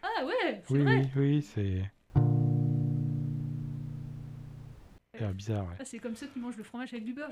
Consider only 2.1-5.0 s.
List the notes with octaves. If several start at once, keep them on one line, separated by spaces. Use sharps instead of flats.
A#2 D3